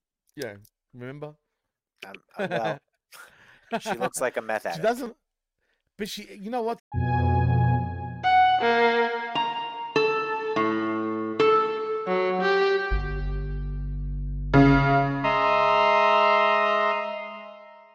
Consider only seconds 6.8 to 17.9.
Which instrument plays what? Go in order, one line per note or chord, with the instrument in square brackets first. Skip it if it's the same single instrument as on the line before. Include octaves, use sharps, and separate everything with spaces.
[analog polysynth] F2 B2 G#5
[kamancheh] F#5
A#3
[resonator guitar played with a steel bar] A#5
A4
A2
A4
[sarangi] F#3
G4
[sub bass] G1
[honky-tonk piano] C#3
[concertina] G#3 E5 A#5 C6 D#6